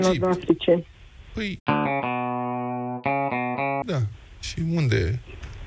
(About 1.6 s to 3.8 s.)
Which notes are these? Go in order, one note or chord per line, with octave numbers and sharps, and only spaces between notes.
D2 D3
C#3
B2
C#3
B2
C#3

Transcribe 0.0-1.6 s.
Egipt. nordul Africii. Păi,